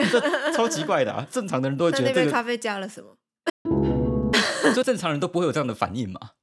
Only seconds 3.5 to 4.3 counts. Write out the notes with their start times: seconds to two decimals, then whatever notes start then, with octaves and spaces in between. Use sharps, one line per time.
3.65 E4
3.70 C#2 F#4
3.88 B2
4.05 A3